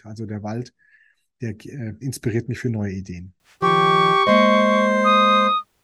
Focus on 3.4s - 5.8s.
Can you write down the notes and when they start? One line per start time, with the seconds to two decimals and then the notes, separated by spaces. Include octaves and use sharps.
3.62 D#3 F3 G4 C#6
4.27 G#3 A#3 C5 D#5
5.04 D#6